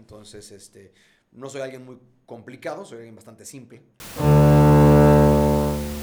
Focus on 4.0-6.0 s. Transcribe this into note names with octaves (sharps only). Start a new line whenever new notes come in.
D2 D3